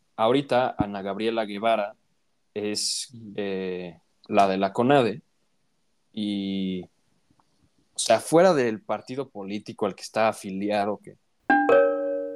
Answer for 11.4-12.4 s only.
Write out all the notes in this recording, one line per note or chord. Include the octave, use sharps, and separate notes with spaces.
D4
A#4 C#5